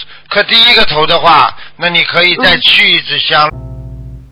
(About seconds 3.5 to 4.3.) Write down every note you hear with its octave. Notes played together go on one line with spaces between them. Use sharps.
A#1 C3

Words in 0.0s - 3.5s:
磕第一个头的话，那你可以再去一支香。